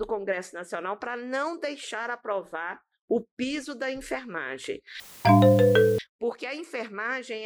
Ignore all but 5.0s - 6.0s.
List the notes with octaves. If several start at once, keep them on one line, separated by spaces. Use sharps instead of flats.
A2 G3 D4 F5
C5
B4
A4